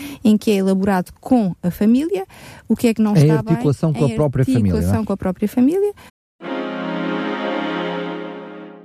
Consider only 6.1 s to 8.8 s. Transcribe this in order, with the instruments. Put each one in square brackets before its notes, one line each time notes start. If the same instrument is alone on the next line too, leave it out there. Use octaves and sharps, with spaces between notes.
[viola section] F3 G#3 C4 C#4 D#4